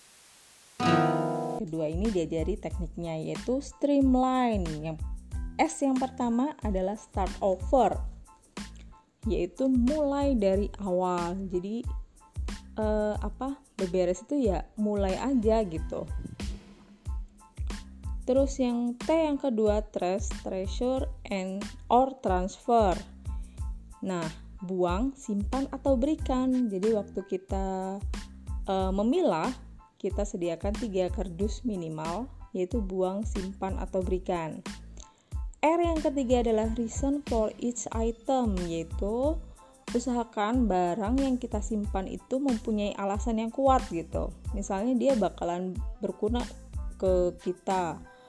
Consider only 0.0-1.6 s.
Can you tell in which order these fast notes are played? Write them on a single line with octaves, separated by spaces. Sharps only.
B3 E4 F3 D#3